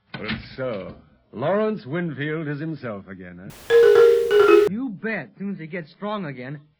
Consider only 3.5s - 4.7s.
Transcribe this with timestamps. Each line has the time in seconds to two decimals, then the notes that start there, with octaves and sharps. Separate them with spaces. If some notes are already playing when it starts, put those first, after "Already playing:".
3.70 A#4
3.83 G#4
3.95 G4 A#4
4.31 G#4
4.40 G4
4.48 F4 G#4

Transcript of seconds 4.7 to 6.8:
You bet. Soon as he gets strong again.